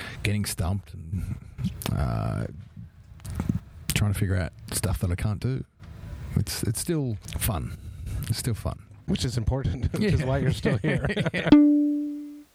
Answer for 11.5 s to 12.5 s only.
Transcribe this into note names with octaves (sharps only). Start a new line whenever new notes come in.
D4